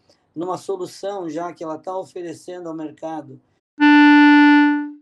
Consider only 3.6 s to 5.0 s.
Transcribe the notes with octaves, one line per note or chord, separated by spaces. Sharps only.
D4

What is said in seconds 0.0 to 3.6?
numa solução já que ela está oferecendo ao mercado